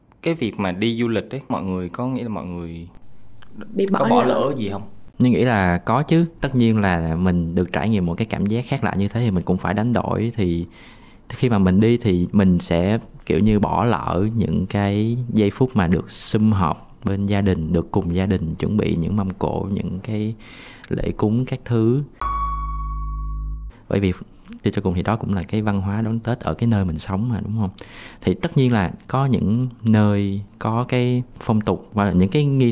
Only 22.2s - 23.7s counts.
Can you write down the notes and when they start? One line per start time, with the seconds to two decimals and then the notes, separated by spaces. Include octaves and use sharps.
22.21 G#1 C#6